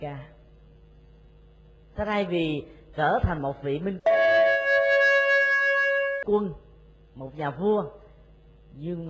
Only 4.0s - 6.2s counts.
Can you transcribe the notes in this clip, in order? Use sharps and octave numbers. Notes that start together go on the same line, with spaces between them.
C#5 E5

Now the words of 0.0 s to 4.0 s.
ca. Thế thay vì trở thành một vị minh